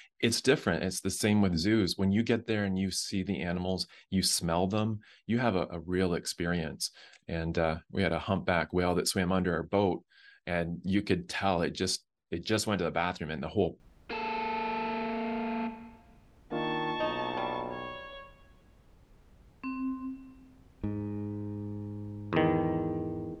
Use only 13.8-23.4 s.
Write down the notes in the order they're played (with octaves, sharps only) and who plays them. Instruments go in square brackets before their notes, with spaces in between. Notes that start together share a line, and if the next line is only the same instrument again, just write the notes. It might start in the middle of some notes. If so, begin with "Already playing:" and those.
[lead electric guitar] A#3 A4
[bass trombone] D#3 [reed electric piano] A#3 D4 F4 [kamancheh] A5 C#6
[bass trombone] B1 [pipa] D#4
[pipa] G3
[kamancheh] C#5
[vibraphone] C4
[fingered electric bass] G#2
[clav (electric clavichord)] E2 D#3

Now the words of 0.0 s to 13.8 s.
it's different. It's the same with zoos. When you get there and you see the animals, you smell them, you have a, a real experience. And uh, we had a humpback whale that swam under our boat, and you could tell it just it just went to the bathroom, and the whole